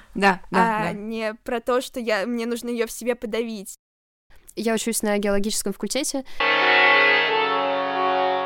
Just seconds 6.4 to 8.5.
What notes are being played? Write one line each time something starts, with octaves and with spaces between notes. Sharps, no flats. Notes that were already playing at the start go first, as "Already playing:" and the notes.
Already playing: G#2 D#3 A3 C#4
F#4
G#4
C#3 F#3 C#4 A4
F#4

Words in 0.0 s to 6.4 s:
Да, да, а не про то, что я мне нужно ее в себе подавить. Я учусь на геологическом факультете.